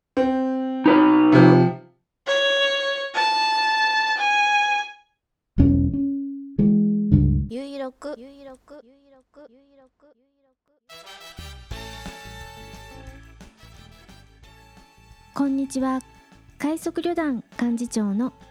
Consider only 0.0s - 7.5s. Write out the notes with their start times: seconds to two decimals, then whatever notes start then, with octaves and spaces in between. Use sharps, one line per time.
0.17 C4
0.86 D#4 B4 C#5
1.32 C3 F3
2.27 C#5
3.15 A5
4.17 G#5
5.58 E1 B1 E2 C#4
5.93 C#4
6.59 E3 G#3
7.12 C#2 G2 D3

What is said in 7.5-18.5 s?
ゆいろくゆいろくゆいろくゆいろくゆいろくこんにちは。快速旅団幹事長の